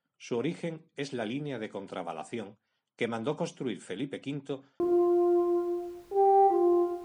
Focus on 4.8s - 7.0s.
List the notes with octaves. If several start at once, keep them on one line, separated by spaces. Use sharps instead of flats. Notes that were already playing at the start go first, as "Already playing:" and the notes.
Already playing: F4
G4
F4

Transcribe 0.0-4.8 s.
su origen es la línea de contravalación que mandó construir Felipe V